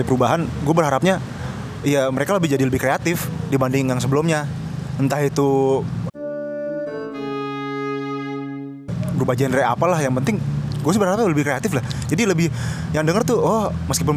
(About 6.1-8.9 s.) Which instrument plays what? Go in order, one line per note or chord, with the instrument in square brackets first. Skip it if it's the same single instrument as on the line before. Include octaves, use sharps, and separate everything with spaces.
[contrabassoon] D2 [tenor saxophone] D4
[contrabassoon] D#3
[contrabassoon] A1 [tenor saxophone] A3
[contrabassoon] C#3 [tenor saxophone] G#4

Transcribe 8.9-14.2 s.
berubah genre apalah, yang penting gue sih berharapnya lebih kreatif lah. Jadi lebih yang denger tuh oh meskipun